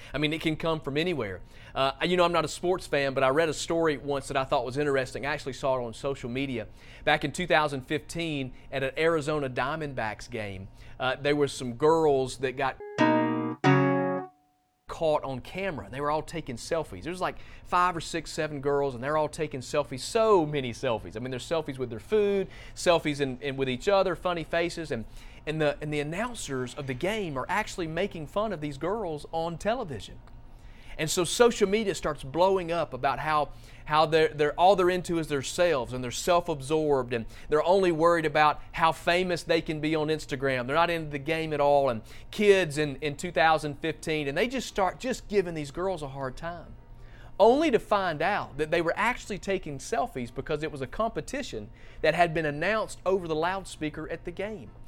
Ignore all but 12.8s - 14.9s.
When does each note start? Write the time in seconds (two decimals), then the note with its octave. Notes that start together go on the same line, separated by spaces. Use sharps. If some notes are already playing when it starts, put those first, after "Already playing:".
Already playing: G#4
12.98 B2 A#3 D#4
13.64 C#3 F#3 C#4 F#4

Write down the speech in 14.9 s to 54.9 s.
caught on camera. They were all taking selfies. There was like five or six, seven girls, and they're all taking selfies. So many selfies. I mean, there's selfies with their food, selfies in with each other, funny faces, and and the and the announcers of the game are actually making fun of these girls on television. And so social media starts blowing up about how how they're, they're all they're into is themselves and they're self-absorbed and they're only worried about how famous they can be on Instagram. They're not into the game at all. And kids in, in 2015 and they just start just giving these girls a hard time. Only to find out that they were actually taking selfies because it was a competition that had been announced over the loudspeaker at the game.